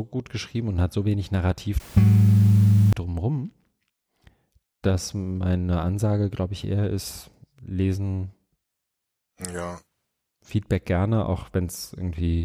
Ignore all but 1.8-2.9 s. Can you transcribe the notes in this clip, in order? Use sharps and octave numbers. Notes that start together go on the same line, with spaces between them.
G#2 F#3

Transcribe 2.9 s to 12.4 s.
drumherum, dass meine Ansage, glaube ich, eher ist, lesen. Ja. Feedback gerne, auch wenn es irgendwie